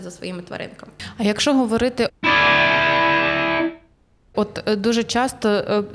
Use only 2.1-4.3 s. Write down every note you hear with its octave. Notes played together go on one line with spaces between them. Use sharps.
E4 D5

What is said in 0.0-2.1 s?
за своїми тваринками. А якщо говорити,